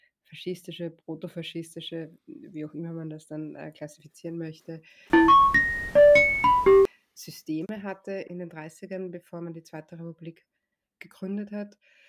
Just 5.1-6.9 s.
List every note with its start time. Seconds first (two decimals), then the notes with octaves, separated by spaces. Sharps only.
5.13 E4
5.28 C#6
5.54 A#6
5.95 D5
6.15 C#7
6.44 B5
6.66 G4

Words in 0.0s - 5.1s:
faschistische, protofaschistische, wie auch immer man das dann äh, klassifizieren möchte,